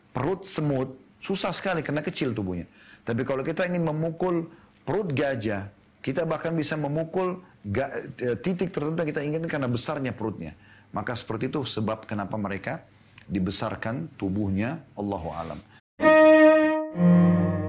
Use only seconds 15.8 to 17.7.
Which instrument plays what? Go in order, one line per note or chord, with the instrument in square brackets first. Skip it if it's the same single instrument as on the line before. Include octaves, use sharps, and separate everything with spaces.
[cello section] D#4
G2 D#3 F3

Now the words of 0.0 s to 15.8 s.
perut semut susah sekali karena kecil tubuhnya tapi kalau kita ingin memukul perut gajah kita bahkan bisa memukul e, titik tertentu yang kita inginkan karena besarnya perutnya. Maka seperti itu sebab kenapa mereka dibesarkan tubuhnya Allahu alam.